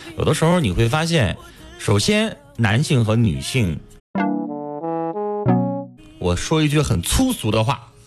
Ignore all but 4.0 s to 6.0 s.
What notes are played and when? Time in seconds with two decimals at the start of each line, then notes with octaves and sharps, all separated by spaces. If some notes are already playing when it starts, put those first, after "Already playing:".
4.15 E3 G3 A#3 D4
4.48 D3
4.81 E3
5.14 G#3
5.46 B2 F#3 B3 C#4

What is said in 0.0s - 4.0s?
有的时候你会发现，首先男性和女性，